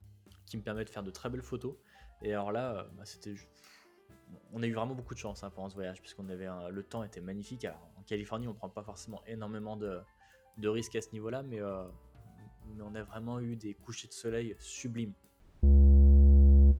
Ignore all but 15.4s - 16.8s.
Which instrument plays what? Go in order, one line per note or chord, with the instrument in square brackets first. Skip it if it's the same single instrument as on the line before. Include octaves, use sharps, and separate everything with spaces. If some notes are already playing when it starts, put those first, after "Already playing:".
[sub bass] C#2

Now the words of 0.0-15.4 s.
qui me permet de faire de très belles photos. Et alors là, euh, bah, c'était, on a eu vraiment beaucoup de chance hein, pendant ce voyage, puisqu'on avait le temps était magnifique. Alors, en Californie, on prend pas forcément énormément de, risques à ce niveau-là, mais on a vraiment eu des couchers de soleil sublimes.